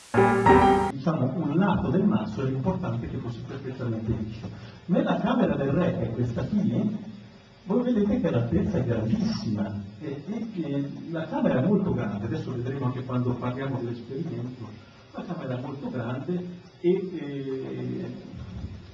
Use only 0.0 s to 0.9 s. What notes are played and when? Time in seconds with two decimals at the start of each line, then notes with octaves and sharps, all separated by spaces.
0.14 A#2 G3
0.46 E2 C3 G3 A#5
0.61 G5